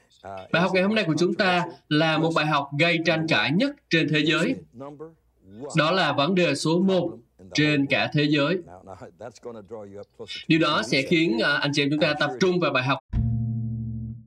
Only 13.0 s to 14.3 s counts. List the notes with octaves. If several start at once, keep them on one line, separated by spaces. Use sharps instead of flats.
D2 A#2